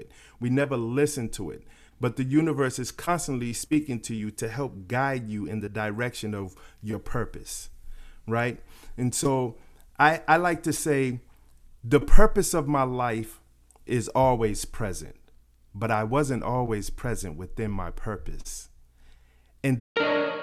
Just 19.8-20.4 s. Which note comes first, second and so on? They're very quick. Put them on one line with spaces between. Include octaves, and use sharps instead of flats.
A#4 D4 D#5 C#5